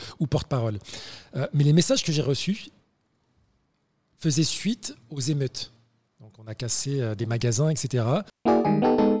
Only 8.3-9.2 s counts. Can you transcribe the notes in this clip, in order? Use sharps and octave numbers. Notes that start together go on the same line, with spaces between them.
A#3 E4 F#4 G#4 D5
D#3 G3 G#3 G#4
B3 D#4 G4 A4
G#3 B3 D#4 A4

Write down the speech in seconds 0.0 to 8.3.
ou porte-parole. mais les messages que j'ai reçus faisaient suite aux émeutes on a cassé euh, des magasins, etc.